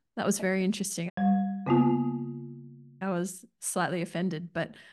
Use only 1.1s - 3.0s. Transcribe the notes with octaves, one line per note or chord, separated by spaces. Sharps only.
G3
C#3 A#3 B3 F4